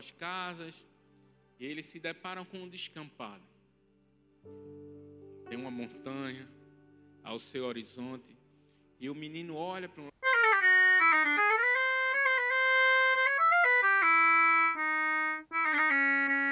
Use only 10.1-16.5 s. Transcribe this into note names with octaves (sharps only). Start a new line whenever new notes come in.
C5
A#4
A4
G4
F#4
E4
D#4
D4
G#4
A4
A#4
B4
C5
C#5
C5
B4
C5
C5
C#5
E5
F5
B4
G4
E4
D#4
E4
D#4
D4
D#4
C#4
C#4